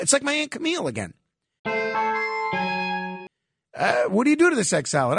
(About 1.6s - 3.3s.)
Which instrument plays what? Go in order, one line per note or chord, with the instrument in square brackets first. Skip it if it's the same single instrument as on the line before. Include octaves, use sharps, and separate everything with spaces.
[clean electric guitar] A3 [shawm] C5
[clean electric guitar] A4 [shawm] C#5
[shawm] C6
[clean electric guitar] F#3 [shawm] G#5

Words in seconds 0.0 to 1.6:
It's like my Aunt Camille again.